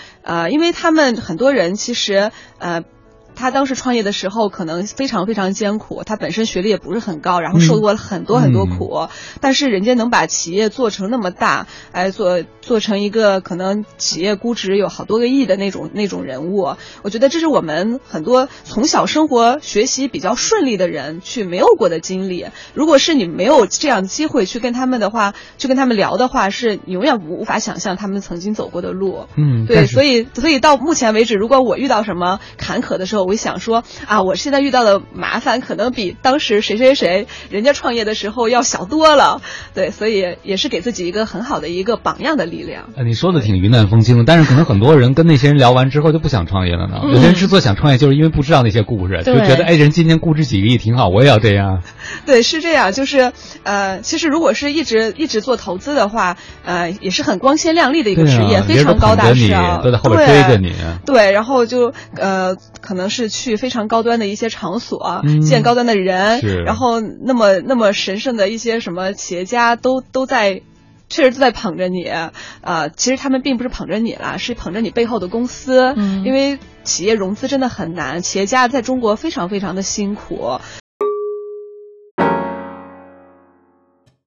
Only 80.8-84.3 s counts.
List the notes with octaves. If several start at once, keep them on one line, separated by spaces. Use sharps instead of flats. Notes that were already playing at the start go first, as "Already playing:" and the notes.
G#4
F2 F#3 A3 C#4 G4 A#4